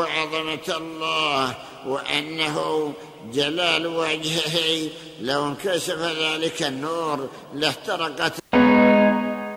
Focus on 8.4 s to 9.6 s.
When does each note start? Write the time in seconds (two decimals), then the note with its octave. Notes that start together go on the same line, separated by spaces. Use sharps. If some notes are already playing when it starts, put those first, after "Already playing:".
8.53 G#3 B3 D#4 G#4 C#5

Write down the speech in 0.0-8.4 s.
عظمة الله وأنه جلال وجهه. لو انكشف ذلك النور لاحترقت